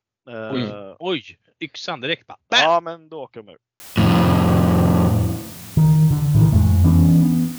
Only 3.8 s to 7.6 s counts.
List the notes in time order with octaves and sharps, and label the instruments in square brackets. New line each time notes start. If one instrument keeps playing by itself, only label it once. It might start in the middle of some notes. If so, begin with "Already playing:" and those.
[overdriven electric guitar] F2 A2
[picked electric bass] D#3
D3
A2 D#3 E3
F2 G#3 A3
E3 B3 C#4 D4
B3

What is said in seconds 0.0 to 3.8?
Uh, oj, oj, yxan direkt bara. Bam! Ja, men då åker de ut.